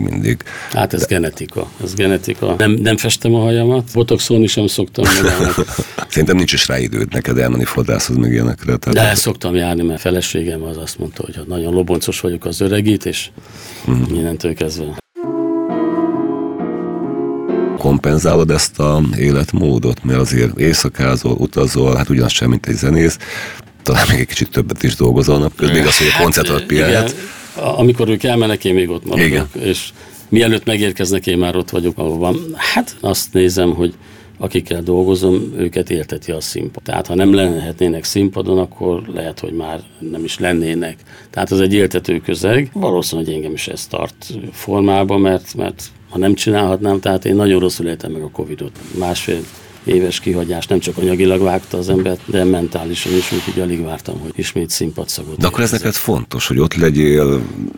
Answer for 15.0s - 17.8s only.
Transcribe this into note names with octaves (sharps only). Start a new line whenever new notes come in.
F4
C#3 E4
F3 A#3 D#4
C#3
F3 A#3 D#4
E4
C#3 F4
F#3 A3 C4